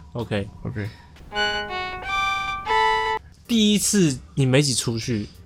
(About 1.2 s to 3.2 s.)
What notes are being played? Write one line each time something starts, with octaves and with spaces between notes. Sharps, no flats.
G#3 F#6
F#4
G5 D6
A4 B5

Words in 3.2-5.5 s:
第一次你们一起出去